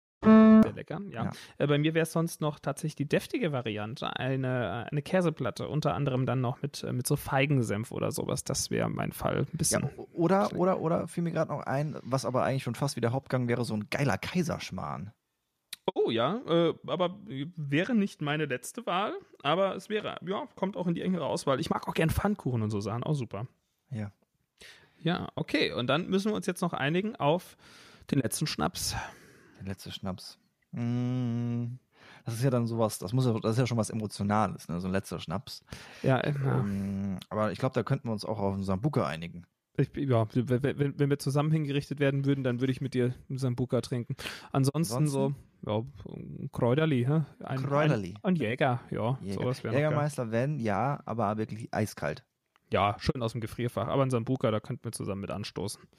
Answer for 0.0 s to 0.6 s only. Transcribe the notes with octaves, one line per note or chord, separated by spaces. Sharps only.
A3